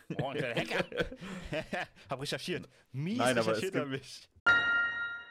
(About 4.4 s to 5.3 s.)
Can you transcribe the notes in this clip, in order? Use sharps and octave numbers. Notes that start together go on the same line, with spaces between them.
F6 A#6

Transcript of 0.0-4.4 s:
Oh, oh ein kleiner Hacker. hab recherchiert. Mies Nein, aber es recherchiert gibt-.